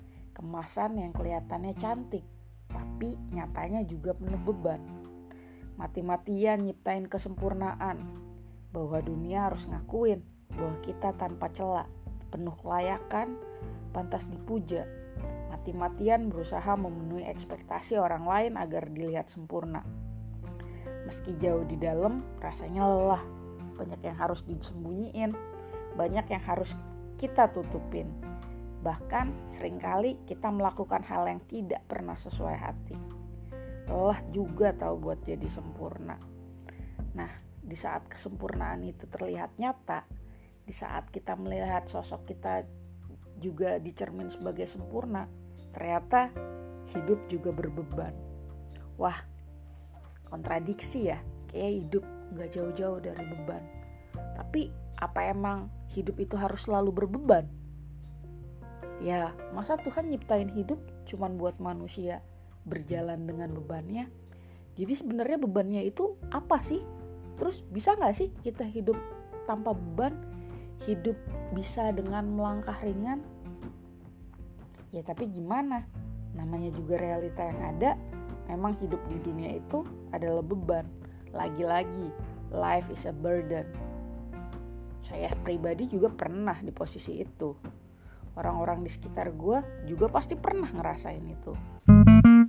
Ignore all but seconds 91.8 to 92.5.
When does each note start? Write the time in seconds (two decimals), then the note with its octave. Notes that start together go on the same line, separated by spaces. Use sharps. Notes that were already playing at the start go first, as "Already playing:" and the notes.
91.88 A1 G#3
92.07 A3
92.25 A#3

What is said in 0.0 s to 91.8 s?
Kemasan yang kelihatannya cantik, tapi nyatanya juga penuh beban. Mati-matian nyiptain kesempurnaan, bahwa dunia harus ngakuin bahwa kita tanpa celah, penuh kelayakan, pantas dipuja, mati-matian berusaha memenuhi ekspektasi orang lain agar dilihat sempurna. Meski jauh di dalam, rasanya lelah, banyak yang harus disembunyiin, banyak yang harus kita tutupin. Bahkan sering kali kita melakukan hal yang tidak pernah sesuai hati. Lelah juga tahu buat jadi sempurna. Nah, di saat kesempurnaan itu terlihat nyata, di saat kita melihat sosok kita juga dicermin sebagai sempurna, ternyata hidup juga berbeban. Wah, kontradiksi ya, kayak hidup nggak jauh-jauh dari beban. Tapi apa emang hidup itu harus selalu berbeban? Ya, masa Tuhan nyiptain hidup cuman buat manusia berjalan dengan bebannya? Jadi sebenarnya bebannya itu apa sih? Terus bisa nggak sih kita hidup tanpa beban? Hidup bisa dengan melangkah ringan? Ya tapi gimana? Namanya juga realita yang ada. Memang hidup di dunia itu adalah beban. Lagi-lagi, life is a burden. Saya pribadi juga pernah di posisi itu. Orang-orang di sekitar gue juga pasti pernah ngerasain itu.